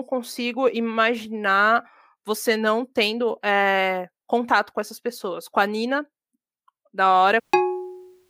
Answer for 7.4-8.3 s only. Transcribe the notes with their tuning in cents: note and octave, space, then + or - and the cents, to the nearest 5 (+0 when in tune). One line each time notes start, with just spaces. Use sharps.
F#4 -20 G#5 +0